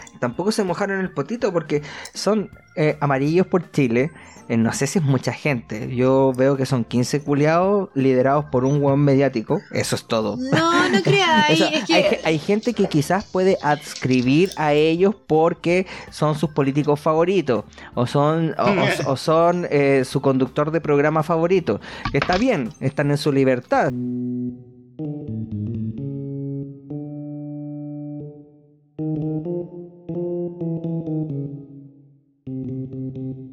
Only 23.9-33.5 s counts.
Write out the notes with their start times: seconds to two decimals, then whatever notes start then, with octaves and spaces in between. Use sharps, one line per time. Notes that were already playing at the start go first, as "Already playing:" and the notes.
Already playing: B2
24.99 D#3
25.05 D3
25.28 A2
25.52 G#2
25.67 A#2
25.75 A2
25.98 C#3
26.90 D3
28.99 D#3
29.16 D3
29.22 D#3
29.45 F3
30.09 E3
30.15 F3
30.61 E3
30.84 E3
31.07 D#3
31.30 C#3
32.47 C3
32.64 B2
32.69 C3
32.93 C3
33.16 C3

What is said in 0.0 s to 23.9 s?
tampoco se mojaron el potito porque son eh, amarillos por Chile. Eh, no sé si es mucha gente. Yo veo que son 15 culiados liderados por un buen mediático. Eso es todo. No, no creáis. Es que. hay, ge- hay gente que quizás puede adscribir a ellos porque son sus políticos favoritos o son, o, o- o son eh, su conductor de programa favorito. Está bien, están en su libertad.